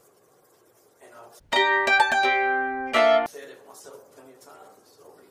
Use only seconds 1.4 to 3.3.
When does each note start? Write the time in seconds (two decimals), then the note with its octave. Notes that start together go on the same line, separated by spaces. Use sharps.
1.52 D4 G4 A#5
1.87 G5
2.00 A5
2.12 G5
2.23 C4 G4
2.93 A#3 D4 F4 A4 E5